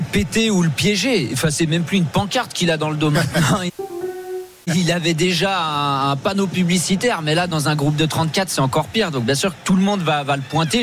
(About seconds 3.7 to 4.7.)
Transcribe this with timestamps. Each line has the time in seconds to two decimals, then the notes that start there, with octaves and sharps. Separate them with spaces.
3.79 G4
3.90 F4
4.01 F#4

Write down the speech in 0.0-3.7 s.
péter ou le piéger. Enfin, c'est même plus une pancarte qu'il a dans le dos maintenant.